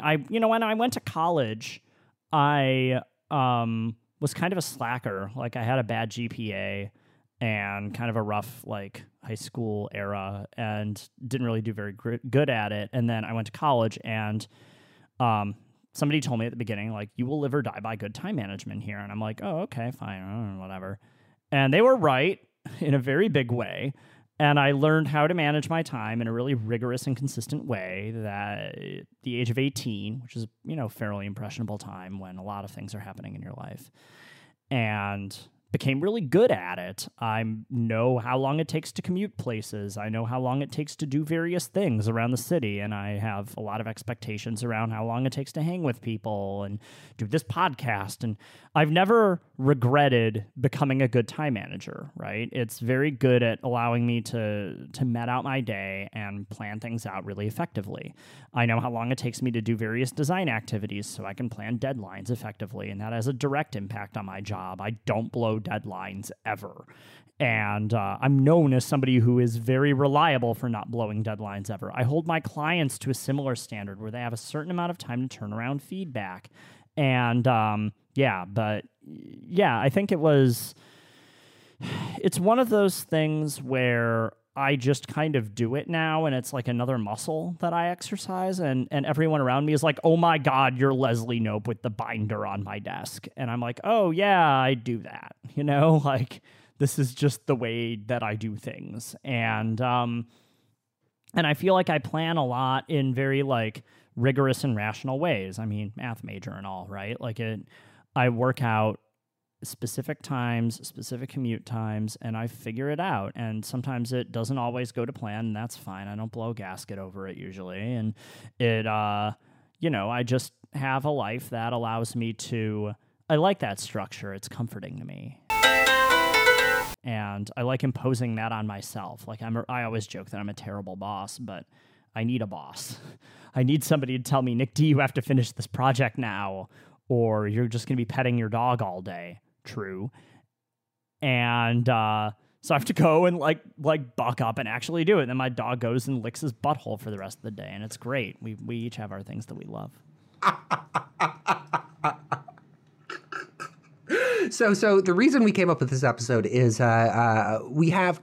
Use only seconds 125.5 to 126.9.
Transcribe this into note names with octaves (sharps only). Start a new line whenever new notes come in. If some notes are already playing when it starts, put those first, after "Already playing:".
Already playing: A4
C4 E5
C4 C5
E4 B4
A4
B4
C4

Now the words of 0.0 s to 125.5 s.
I you know when I went to college, I um was kind of a slacker. Like I had a bad GPA and kind of a rough like high school era and didn't really do very good at it. And then I went to college and um somebody told me at the beginning like you will live or die by good time management here and I'm like, "Oh, okay, fine, whatever." And they were right in a very big way. And I learned how to manage my time in a really rigorous and consistent way that at the age of 18, which is, you know, fairly impressionable time when a lot of things are happening in your life. And became really good at it. I know how long it takes to commute places. I know how long it takes to do various things around the city. And I have a lot of expectations around how long it takes to hang with people and do this podcast. And I've never regretted becoming a good time manager, right? It's very good at allowing me to to met out my day and plan things out really effectively. I know how long it takes me to do various design activities so I can plan deadlines effectively and that has a direct impact on my job. I don't blow deadlines ever. And uh, I'm known as somebody who is very reliable for not blowing deadlines ever. I hold my clients to a similar standard where they have a certain amount of time to turn around feedback. And um, yeah, but yeah, I think it was. It's one of those things where I just kind of do it now and it's like another muscle that I exercise and and everyone around me is like, "Oh my god, you're Leslie Knope with the binder on my desk." And I'm like, "Oh yeah, I do that." You know, like this is just the way that I do things. And um and I feel like I plan a lot in very like rigorous and rational ways. I mean, math major and all, right? Like it I work out specific times, specific commute times, and I figure it out. And sometimes it doesn't always go to plan, and that's fine. I don't blow a gasket over it usually. And it, uh, you know, I just have a life that allows me to, I like that structure. It's comforting to me.